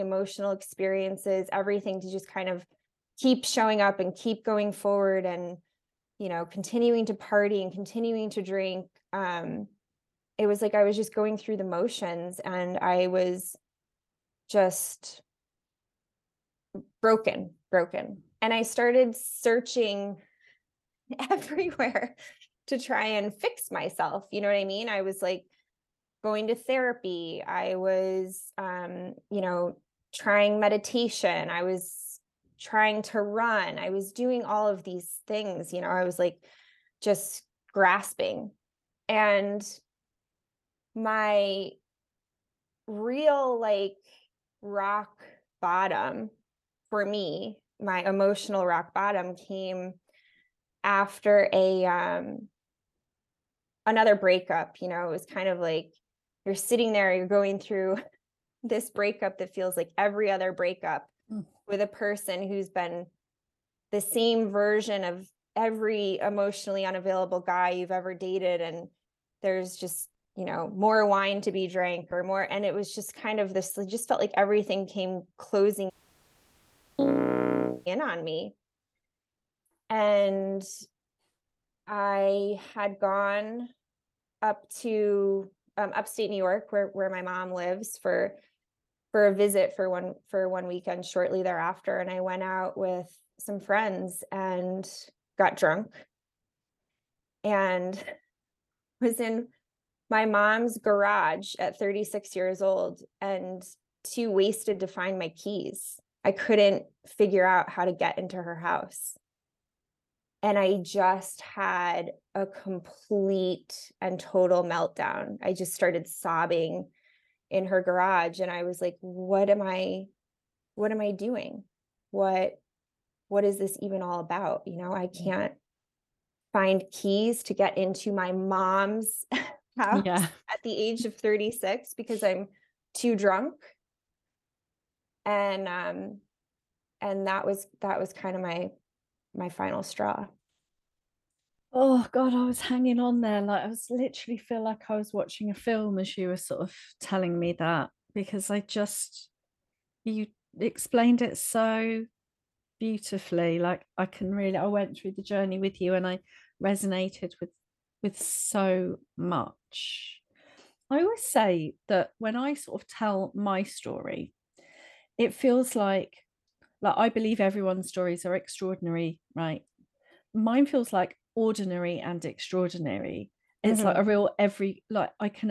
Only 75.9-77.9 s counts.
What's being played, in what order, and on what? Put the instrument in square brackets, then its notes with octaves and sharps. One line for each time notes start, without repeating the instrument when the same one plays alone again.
[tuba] B1 [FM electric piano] C#4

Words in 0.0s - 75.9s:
emotional experiences everything to just kind of keep showing up and keep going forward and you know continuing to party and continuing to drink um it was like i was just going through the motions and i was just broken broken. And i started searching everywhere to try and fix myself you know what i mean? I was like going to therapy. I was um, you know trying meditation. I was trying to run. I was doing all of these things you know? I was like just grasping. And my real like rock bottom for me my emotional rock bottom came after a um another breakup you know it was kind of like you're sitting there, you're going through this breakup that feels like every other breakup mm. with a person who's been the same version of every emotionally unavailable guy you've ever dated. And there's just, you know, more wine to be drank or more. And it was just kind of this, it just felt like everything came closing